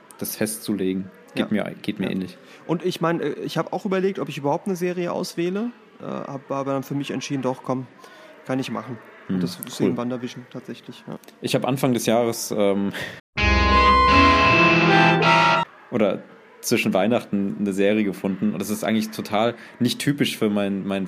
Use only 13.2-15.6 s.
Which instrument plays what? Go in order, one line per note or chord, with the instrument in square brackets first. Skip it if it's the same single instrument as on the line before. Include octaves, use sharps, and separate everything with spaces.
[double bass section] C2 F2 [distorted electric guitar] G#3
[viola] B4 C6
[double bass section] E2 C#4 [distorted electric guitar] G#3 E4
[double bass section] C3 E3 F3
[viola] G4 A5
[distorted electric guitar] G3 C#4 [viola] E5 A#5